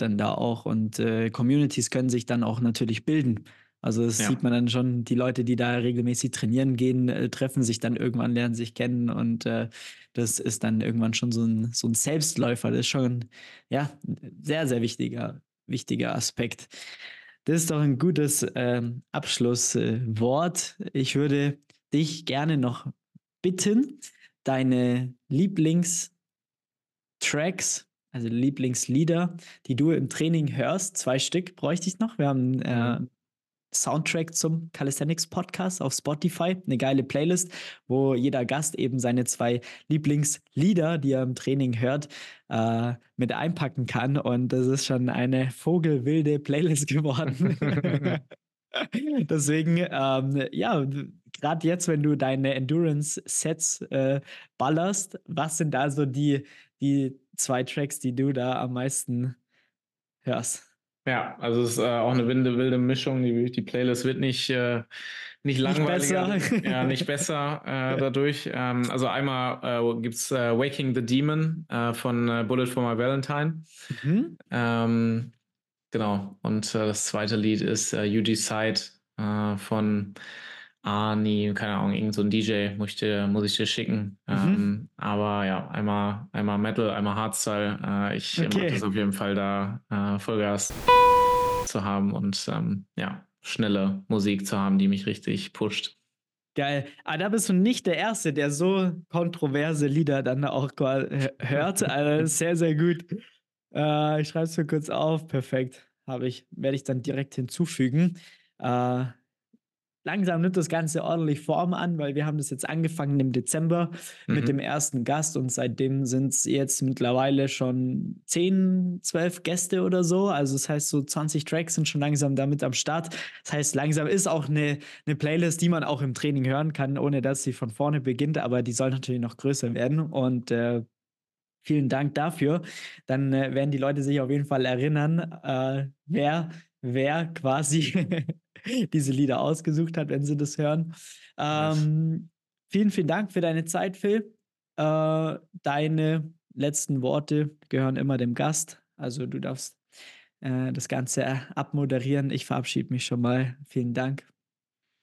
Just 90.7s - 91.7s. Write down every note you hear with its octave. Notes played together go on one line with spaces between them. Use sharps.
B4